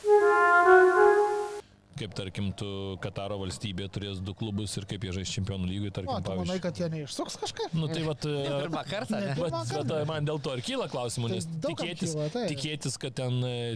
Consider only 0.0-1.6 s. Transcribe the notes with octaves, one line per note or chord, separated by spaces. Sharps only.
G#4
F4
F#4
F4
G#4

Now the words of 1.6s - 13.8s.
kaip tarkim, tu Kataro valstybė turės du klubus ir kaip jie žais čempionų lygui, O, tarkim, manai, pavyzdžiui. kad jie neišsuks kažką? Nu tai vat, Pirmą kartą, ne? Bet, bet man dėl to ir kyla klausimų, Tai nes kam tikėtis, kyla, taip. tikėtis, kad ten e,